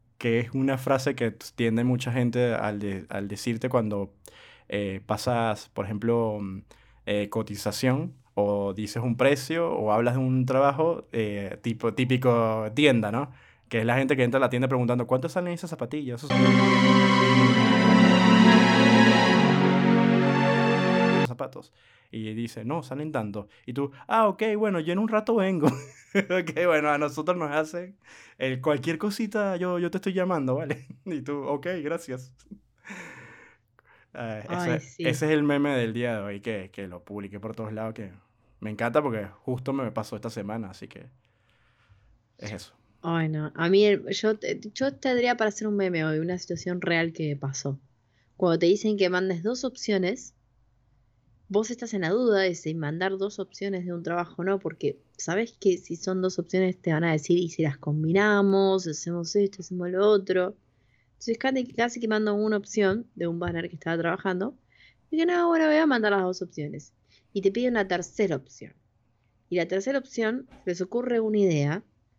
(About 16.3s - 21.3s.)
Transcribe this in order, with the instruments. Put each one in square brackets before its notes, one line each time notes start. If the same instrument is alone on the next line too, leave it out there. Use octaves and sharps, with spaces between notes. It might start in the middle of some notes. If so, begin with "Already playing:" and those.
Already playing: [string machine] B2 G3 C4 C6 C#6
B5
A#2 F#3 A3 C4 B5
A#5
G#5
C#3 F#3 A#3
A5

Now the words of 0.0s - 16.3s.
que es una frase que tiende mucha gente al, al decirte cuando eh, pasas, por ejemplo, mm, eh, cotización o dices un precio o hablas de un trabajo eh, tipo, típico tienda, ¿no? Que es la gente que entra a la tienda preguntando, ¿cuánto salen esas zapatillas, esos